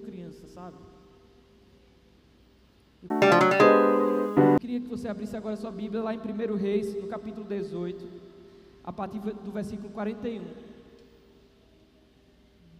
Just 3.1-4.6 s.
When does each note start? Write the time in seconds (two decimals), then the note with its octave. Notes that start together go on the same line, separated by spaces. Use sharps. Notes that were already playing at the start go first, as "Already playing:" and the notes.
Already playing: A3 D4 F#4
3.22 G3
3.32 F3
3.41 F#3
3.51 G3
3.60 G#3 B3 D4 G4 C5
4.36 D3 G3 B3 D4 F#4